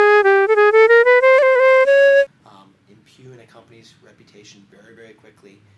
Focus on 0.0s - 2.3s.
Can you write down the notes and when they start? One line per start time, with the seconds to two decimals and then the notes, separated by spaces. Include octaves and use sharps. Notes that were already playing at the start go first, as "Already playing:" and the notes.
Already playing: G#4
0.24 G4
0.48 A4
0.56 G#4
0.72 A4
0.88 A#4
1.05 B4
1.21 C5
1.38 D5
1.43 C5
1.55 B4
1.60 C5
1.86 C#5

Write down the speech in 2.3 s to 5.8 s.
um, impugn a company's reputation very very quickly